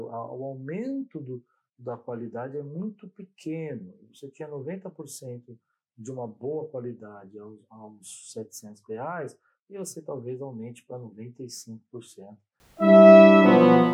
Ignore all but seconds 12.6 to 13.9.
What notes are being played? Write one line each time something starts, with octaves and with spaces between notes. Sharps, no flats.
G3 D4 E4 E5
B2 F3 F#3 B3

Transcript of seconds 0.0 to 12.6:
O, o aumento do, da qualidade é muito pequeno. Você tinha 90% de uma boa qualidade aos, aos 700 reais e você talvez aumente para 95%